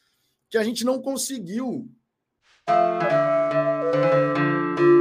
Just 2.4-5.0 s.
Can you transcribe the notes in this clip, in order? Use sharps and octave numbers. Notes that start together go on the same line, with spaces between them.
F3 A3 F5
E3 D5
D3 E5
D3
B4
D3 C5
E3
D3
D3 F3
D3 F4